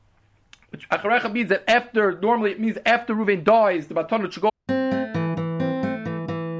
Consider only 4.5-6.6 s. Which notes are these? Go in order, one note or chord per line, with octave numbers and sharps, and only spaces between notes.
C4
A3
E3
E3
C4
A3
E3
E3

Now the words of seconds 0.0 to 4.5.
which acharecha means that after normally it means after Ruvain dies, the baton should go